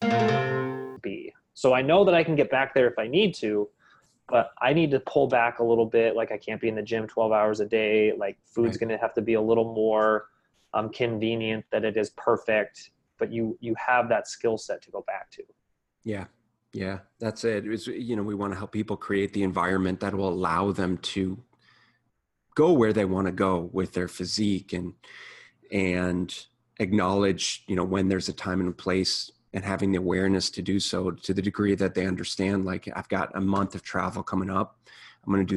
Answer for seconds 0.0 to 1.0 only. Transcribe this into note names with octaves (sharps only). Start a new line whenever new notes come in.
A#3
A#2
A3
C3